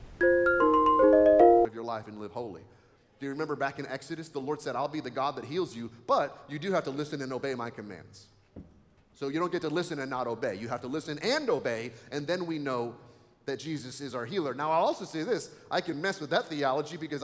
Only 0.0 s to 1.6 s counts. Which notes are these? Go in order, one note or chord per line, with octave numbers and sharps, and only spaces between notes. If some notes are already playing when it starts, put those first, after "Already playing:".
F4 C5 G#6
F6
D#4 A#4 C6
C6
C6
D#4 G#4 C5
D#5
D#5
F4 A#4 F5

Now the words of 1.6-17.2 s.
of your life, and live holy. Do you remember back in Exodus, the Lord said, I'll be the God that heals you, but you do have to listen and obey my commands. So you don't get to listen and not obey. You have to listen and obey, and then we know that Jesus is our healer. Now, I'll also say this I can mess with that theology because